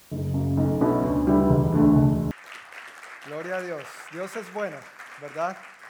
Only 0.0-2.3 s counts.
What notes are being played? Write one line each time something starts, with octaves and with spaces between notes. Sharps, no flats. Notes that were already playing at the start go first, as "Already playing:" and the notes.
F#1
F#2 C#3
B1
B2 F#3 C#4 E4
D2
D3 G3 B3 E4
E1
D2 D3 A3
E1